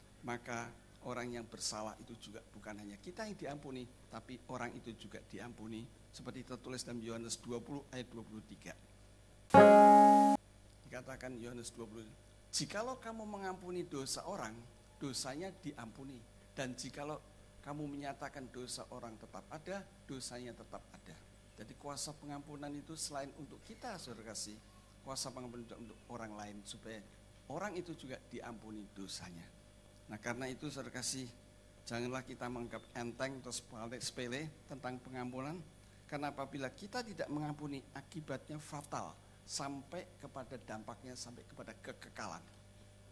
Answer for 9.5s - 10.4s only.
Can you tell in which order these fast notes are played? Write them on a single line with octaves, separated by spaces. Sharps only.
C#4 G#3 G#4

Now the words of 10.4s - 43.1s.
dikatakan Yohanes 20, jikalau kamu mengampuni dosa orang, dosanya diampuni. Dan jikalau kamu menyatakan dosa orang tetap ada, dosanya tetap ada. Jadi kuasa pengampunan itu selain untuk kita, saudara kasih, kuasa pengampunan juga untuk orang lain, supaya orang itu juga diampuni dosanya. Nah karena itu saudara kasih, janganlah kita menganggap enteng atau sepele tentang pengampunan, karena apabila kita tidak mengampuni, akibatnya fatal sampai kepada dampaknya sampai kepada kekekalan.